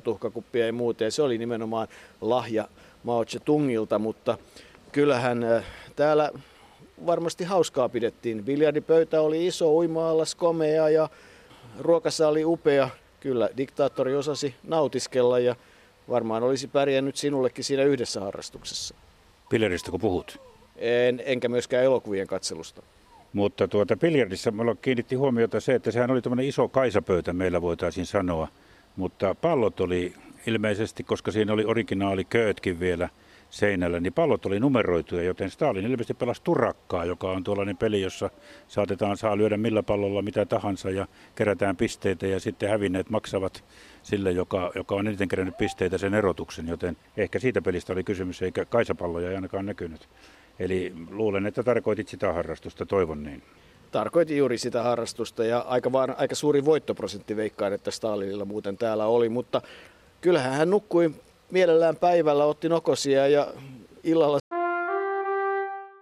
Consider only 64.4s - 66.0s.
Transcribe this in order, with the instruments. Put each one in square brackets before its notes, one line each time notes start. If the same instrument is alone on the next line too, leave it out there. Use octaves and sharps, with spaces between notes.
[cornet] F4
G4
G4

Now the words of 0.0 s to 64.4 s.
tuhkakuppia ja muuta. Ja se oli nimenomaan lahja Mao Tse-tungilta, mutta kyllähän äh, täällä varmasti hauskaa pidettiin. Biljardipöytä oli iso, uima-allas komea ja ruokasali upea. Kyllä diktaattori osasi nautiskella ja varmaan olisi pärjännyt sinullekin siinä yhdessä harrastuksessa. Biljardista kun puhut? En, enkä myöskään elokuvien katselusta. Mutta tuota biljardissa mulla kiinnitti huomiota se, että sehän oli tämmöinen iso kaisapöytä meillä voitaisiin sanoa. Mutta pallot oli ilmeisesti, koska siinä oli originaali köötkin vielä seinällä, niin pallot oli numeroituja, joten Stalin ilmeisesti pelasi turakkaa, joka on tuollainen peli, jossa saatetaan saa lyödä millä pallolla mitä tahansa ja kerätään pisteitä ja sitten hävinneet maksavat sille, joka, joka on eniten kerännyt pisteitä sen erotuksen, joten ehkä siitä pelistä oli kysymys, eikä kaisapalloja ei ainakaan näkynyt. Eli luulen, että tarkoitit sitä harrastusta, toivon niin. Tarkoitin juuri sitä harrastusta ja aika, vaan, aika suuri voittoprosentti veikkaan, että Stalinilla muuten täällä oli, mutta kyllähän hän nukkui mielellään päivällä, otti nokosia ja illalla